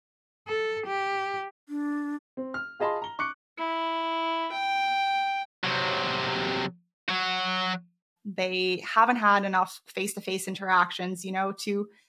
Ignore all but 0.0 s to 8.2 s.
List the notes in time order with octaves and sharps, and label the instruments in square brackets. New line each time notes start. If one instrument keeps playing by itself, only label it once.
[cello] A4
G4
[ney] D4
[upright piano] C4
F6
F4 G#4 D#5 A5 B5 C6
A#5 G7
C#6 D6 F#6 C#7
[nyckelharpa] E4
G5
[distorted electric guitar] C3 F#3
F#3 F#4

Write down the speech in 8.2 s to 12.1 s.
They haven't had enough face to face interactions, you know, to